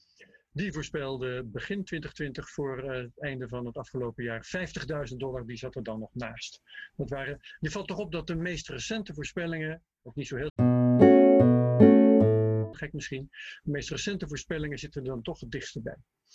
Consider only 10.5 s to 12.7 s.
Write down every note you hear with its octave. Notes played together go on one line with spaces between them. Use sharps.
B2
A3 C#4 F#4
B2
A3 C#4 F#4
A2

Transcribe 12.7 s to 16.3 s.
gek misschien, de meest recente voorspellingen zitten er dan toch het dichtste bij.